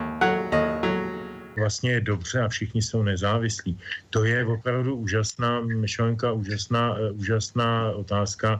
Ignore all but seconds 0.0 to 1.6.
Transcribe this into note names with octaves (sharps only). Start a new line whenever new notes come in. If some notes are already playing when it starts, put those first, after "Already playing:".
Already playing: D#2
F#3 F#5
D#2 D#5
F#3